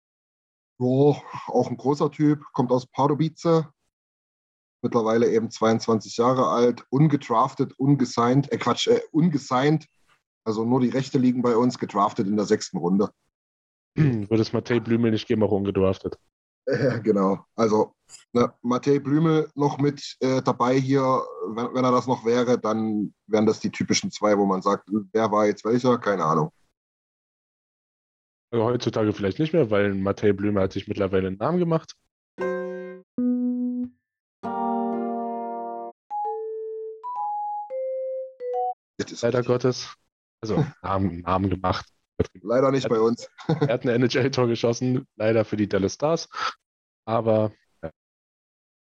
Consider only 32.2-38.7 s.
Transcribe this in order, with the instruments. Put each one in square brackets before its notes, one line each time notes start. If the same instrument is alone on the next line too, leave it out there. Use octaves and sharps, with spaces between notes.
[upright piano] F#3 C5
[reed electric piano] B3
[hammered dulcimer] G3 A#3 D5
F4
[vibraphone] G#5
A4
B5
G#5
C5
B4
F#5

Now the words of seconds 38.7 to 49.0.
leider richtig. Gottes. Also Namen, Namen gemacht. Leider nicht bei uns. Er hat ein NHL-Tor geschossen, leider für die Dallas Stars. Aber